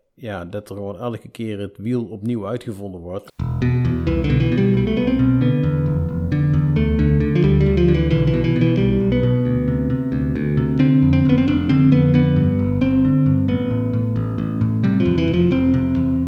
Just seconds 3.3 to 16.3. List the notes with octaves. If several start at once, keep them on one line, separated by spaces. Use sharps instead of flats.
E1
B2
E2
C2 E3
D3
B2
E3
B2
G3
C2 G3
A3
C2 B3
C4
B2
D3 B3
E2
F1
F1
D3
E2
D2 A3
D3
D3
F3
D2 G3
G3
D2
F3
D3
E3
B1 E3
E3
B2
E3
B2
E3
B1 G3
B1
B3
B2
D2
C3
C3
D2
D2
C3
D3 C4
F2
C4
F1 B3
C4
F1 D4
D3 C4
F2 B3
D3 B3
G2
G1
G1 C4
D3
G2
A1 B3
A2
A2
A1
A1
A2
C3 G3
F3
E2
E3
F1
F3
F1 C4
C3
E2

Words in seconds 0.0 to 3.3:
ja, dat er gewoon elke keer het wiel opnieuw uitgevonden wordt.